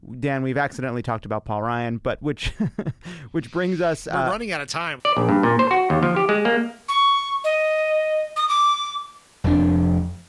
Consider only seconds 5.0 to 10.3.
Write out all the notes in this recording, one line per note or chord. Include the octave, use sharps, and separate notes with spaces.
D5
A#1
G2
A#2
C5
F#4
D#2
F3
G4
G#3
A#3
C#6
D#5
D#6
D6
F1 F2 F3 D4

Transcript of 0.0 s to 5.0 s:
Dan. We've accidentally talked about Paul Ryan, but which, which brings us. We're uh, running out of time.